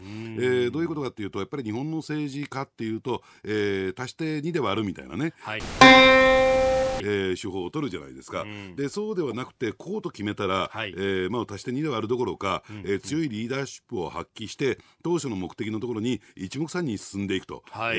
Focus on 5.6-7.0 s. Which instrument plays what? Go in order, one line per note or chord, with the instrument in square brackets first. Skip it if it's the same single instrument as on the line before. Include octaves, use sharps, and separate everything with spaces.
[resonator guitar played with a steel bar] C4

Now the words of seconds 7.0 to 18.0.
えー手法を取るじゃないですか。で、そうではなくて、こうと決めたら、はい。えーまあ、足して2で割るどころか、えー強いリーダーシップを発揮して、当初の目的のところに一目散に進んでいくと、はい。